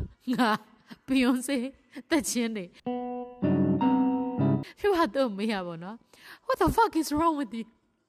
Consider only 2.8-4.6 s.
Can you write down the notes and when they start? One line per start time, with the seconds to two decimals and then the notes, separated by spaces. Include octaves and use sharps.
2.86 B3
3.42 G2 C#3 F#3 D4 D#4
3.81 B3 C4 A#5
4.38 G#2 C#3 G3 E4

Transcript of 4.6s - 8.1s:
ပြပတော့မရပါတော့ what the fuck is wrong with you